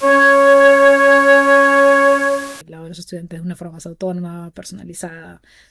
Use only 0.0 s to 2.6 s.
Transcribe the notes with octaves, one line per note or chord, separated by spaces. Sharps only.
C#4 C#5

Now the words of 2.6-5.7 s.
el lado de los estudiantes de una forma más autónoma, personalizada.